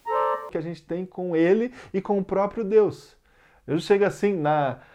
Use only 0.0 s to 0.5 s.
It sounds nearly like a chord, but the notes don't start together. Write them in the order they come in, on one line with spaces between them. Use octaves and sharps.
A#5 A4 C5 D5